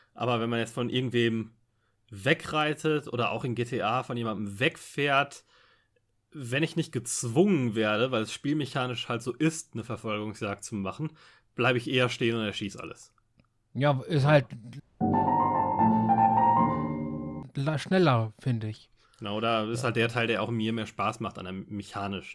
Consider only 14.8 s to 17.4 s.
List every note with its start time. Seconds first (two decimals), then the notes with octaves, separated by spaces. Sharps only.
15.00 G1 G2 D#3 F#5
15.13 A5
15.27 A#5
15.40 C6
15.55 A5
15.59 A#5
15.78 A#1 A2 A5
16.09 G5
16.18 A5
16.37 A#5
16.56 D#2 D3 C6